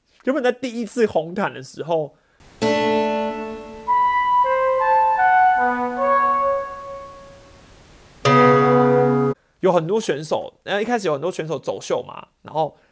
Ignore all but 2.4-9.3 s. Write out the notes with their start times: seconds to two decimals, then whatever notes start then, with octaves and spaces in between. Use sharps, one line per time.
2.62 A3 D4
3.89 B5
4.45 C5
4.81 A5
5.19 F#5
5.59 B3
5.97 C#5
8.25 C#3 B3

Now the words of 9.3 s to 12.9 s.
有很多选手，然后一开始有很多选手走秀嘛，然后